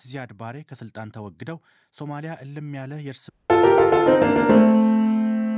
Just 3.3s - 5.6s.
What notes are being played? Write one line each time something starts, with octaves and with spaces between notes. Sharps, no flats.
F4 A4
G4 A#4
F4 A4
F4 A4
C4 D#4
A#3 D4
A#3 D4
A3 C4